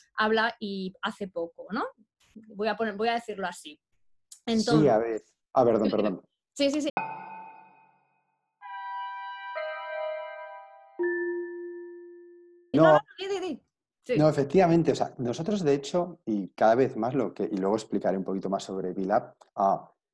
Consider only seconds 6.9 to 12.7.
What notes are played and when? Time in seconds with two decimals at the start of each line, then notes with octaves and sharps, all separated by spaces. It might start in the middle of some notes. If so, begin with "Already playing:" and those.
6.97 A5
8.64 G5 B5
9.55 D#5 E5 C7
10.99 F4 A6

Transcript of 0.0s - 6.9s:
habla y hace poco, ¿no? Voy a, poner, voy a decirlo así. sí, a ver. Ah, perdón, perdón. Sí, sí, sí.